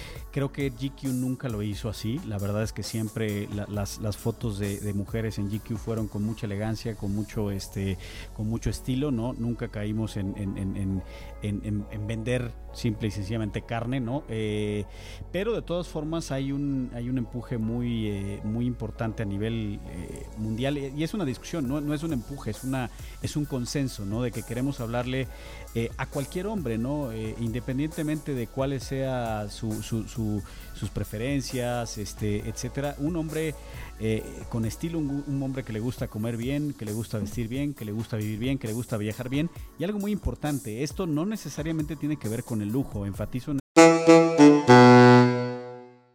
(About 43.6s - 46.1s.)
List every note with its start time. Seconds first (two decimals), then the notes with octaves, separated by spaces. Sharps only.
43.77 E3
44.08 E3
44.38 D3
44.69 B2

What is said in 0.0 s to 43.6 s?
Creo que GQ nunca lo hizo así. La verdad es que siempre las, las, fotos de, mujeres en GQ fueron con mucha elegancia, con mucho, este, con mucho estilo, ¿no? Nunca caímos en, en, en, vender simple y sencillamente carne, ¿no? Eh, pero de todas formas hay un, hay un empuje muy, eh, muy importante a nivel eh, mundial y es una discusión, ¿no? no es un empuje, es, una, es un consenso, ¿no? De que queremos hablarle a cualquier hombre, ¿no? independientemente de cuál sea su, su sus preferencias, este, etcétera. Un hombre eh, con estilo, un, hombre que le gusta comer bien, que le gusta vestir bien, que le gusta vivir bien, que le gusta viajar bien. Y algo muy importante, esto no necesariamente tiene que ver con el lujo, enfatizo en